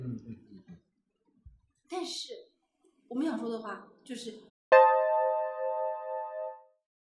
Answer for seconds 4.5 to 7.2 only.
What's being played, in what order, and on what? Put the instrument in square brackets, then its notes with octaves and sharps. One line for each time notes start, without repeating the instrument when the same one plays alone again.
[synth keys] C5 D#5 A5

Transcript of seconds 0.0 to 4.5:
嗯嗯嗯但是我们想说的话就是，